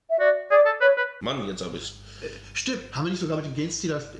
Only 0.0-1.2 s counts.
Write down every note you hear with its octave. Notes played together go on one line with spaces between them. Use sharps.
E5
F#4 D5
G#4 D5
A4
B4 C#5
B4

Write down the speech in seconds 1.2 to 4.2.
Mann, jetzt habe ich Stimmt, haben wir nicht sogar mit dem Game Stealer.